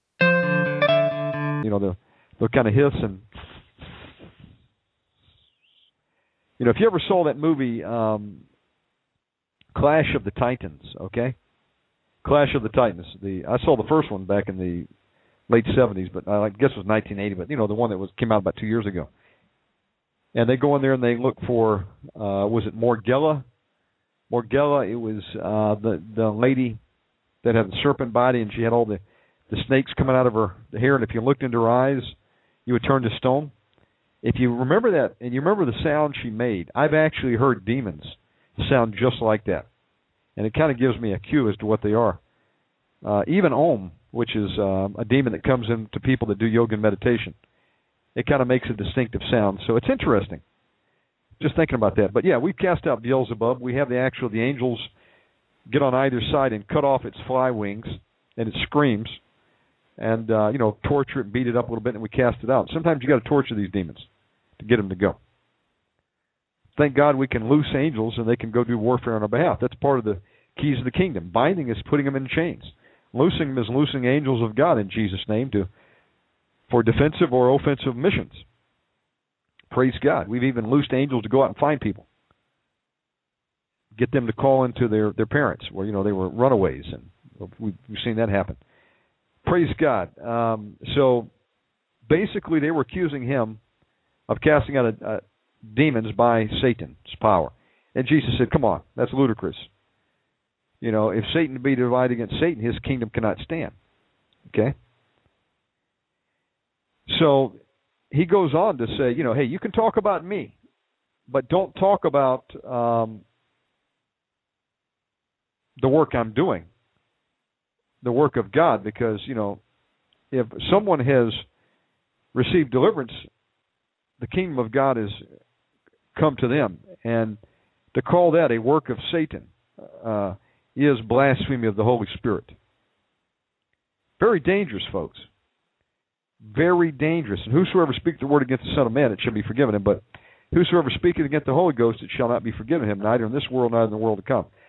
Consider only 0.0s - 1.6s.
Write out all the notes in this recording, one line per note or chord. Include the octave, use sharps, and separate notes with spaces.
F3 C5
D3
D3
D5
D3 E5
D3
D3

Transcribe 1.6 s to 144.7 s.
You know, they'll, they'll kind of hiss and. You know, if you ever saw that movie um, Clash of the Titans, okay? Clash of the Titans. The I saw the first one back in the late seventies, but I guess it was nineteen eighty. But you know the one that was came out about two years ago. And they go in there and they look for uh was it Morgella? Morgella. It was uh the the lady that had the serpent body and she had all the the snakes coming out of her hair. And if you looked into her eyes, you would turn to stone. If you remember that and you remember the sound she made, I've actually heard demons sound just like that and it kind of gives me a cue as to what they are. Uh, even Om, which is uh, a demon that comes into people that do yoga and meditation, it kind of makes a distinctive sound. So it's interesting. Just thinking about that. But yeah, we've cast out Beelzebub. We have the actual the angels get on either side and cut off its fly wings, and it screams, and uh, you know torture it, beat it up a little bit, and we cast it out. Sometimes you got to torture these demons to get them to go thank God we can loose angels and they can go do warfare on our behalf. That's part of the keys of the kingdom. Binding is putting them in chains. Loosing them is loosing angels of God in Jesus' name to for defensive or offensive missions. Praise God. We've even loosed angels to go out and find people. Get them to call into their, their parents where, you know, they were runaways and we've, seen that happen. Praise God. Um, so basically they were accusing him of casting out a, a demons by Satan's power. And Jesus said, Come on, that's ludicrous. You know, if Satan be divided against Satan, his kingdom cannot stand. Okay? So he goes on to say, you know, hey, you can talk about me, but don't talk about um, the work I'm doing, the work of God, because, you know, if someone has received deliverance, the kingdom of God has come to them. And to call that a work of Satan uh, is blasphemy of the Holy Spirit. Very dangerous, folks. Very dangerous. And whosoever speaketh the word against the Son of Man, it shall be forgiven him. But whosoever speaketh against the Holy Ghost, it shall not be forgiven him, neither in this world, neither in the world to come.